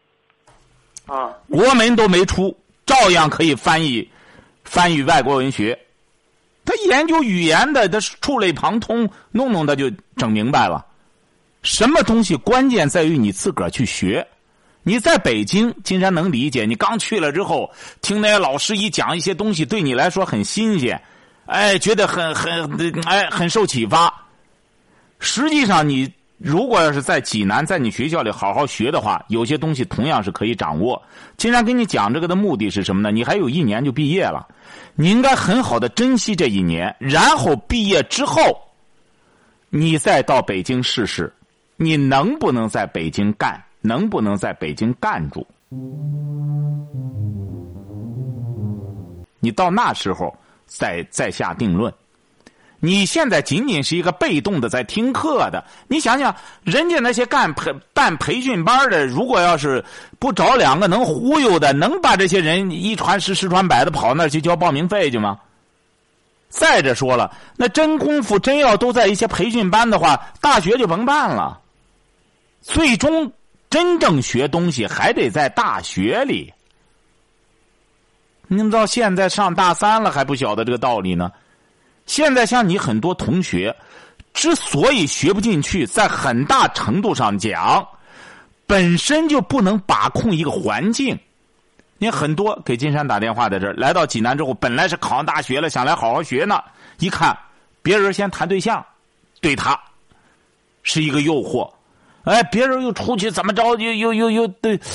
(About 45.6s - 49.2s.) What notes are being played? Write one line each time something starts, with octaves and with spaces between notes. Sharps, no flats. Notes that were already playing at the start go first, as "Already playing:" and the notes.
C3
D3
D3
C3
G#2
G2
F2
G2
G#2
A#2
C3
A#2
G#2
G2
F2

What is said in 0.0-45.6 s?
啊，国门都没出，照样可以翻译翻译外国文学。他研究语言的，他触类旁通，弄弄他就整明白了。什么东西关键在于你自个儿去学。你在北京，金山能理解。你刚去了之后，听那些老师一讲一些东西，对你来说很新鲜，哎，觉得很很哎很受启发。实际上，你如果要是在济南，在你学校里好好学的话，有些东西同样是可以掌握。金山跟你讲这个的目的是什么呢？你还有一年就毕业了。你应该很好的珍惜这一年，然后毕业之后，你再到北京试试，你能不能在北京干，能不能在北京干住？